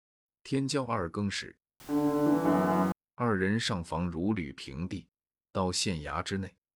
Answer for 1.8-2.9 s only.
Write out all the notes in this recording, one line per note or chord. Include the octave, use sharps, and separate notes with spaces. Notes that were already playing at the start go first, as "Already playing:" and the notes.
D3
D3
E3
F#2
F#2